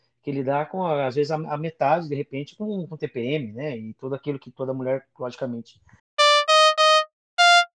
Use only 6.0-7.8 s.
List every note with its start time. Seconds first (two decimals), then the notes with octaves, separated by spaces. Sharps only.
6.19 D5
6.48 D#5
6.78 D#5
7.39 F5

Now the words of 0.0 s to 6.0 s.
que lidar com, às vezes, a, a metade, de repente, com, com TPM, né, e tudo aquilo que toda mulher, logicamente,